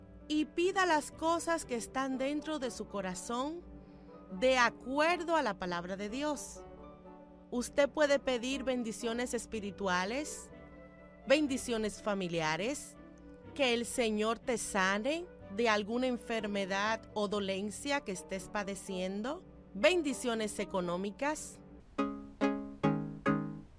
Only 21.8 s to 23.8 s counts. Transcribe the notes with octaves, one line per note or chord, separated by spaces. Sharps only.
G#3 C#4 G#4
G#3 C#4 G#4
D#3 G#3 C#4 G#4 C#5
D#3 G#3 C#4 G#4 C#5